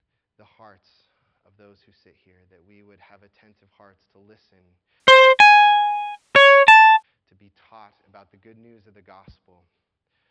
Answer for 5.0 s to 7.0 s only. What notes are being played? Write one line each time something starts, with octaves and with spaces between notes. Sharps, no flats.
C5
G#5
C#5
A5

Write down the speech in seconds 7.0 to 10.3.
to be taught about the good news of the gospel